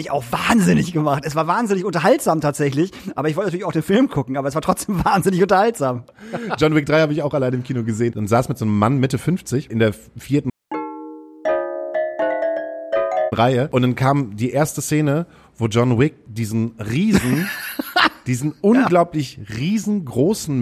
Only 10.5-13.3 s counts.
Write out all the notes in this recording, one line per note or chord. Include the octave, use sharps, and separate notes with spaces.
D#4 G4 A#4
D4 F4 A4 C#5 D#5 F5
D#5 F5
D#4 G4 C5 E5
F5
D5 E5
D5
F#4 A4 C#5 D5 E5
F#5
D#5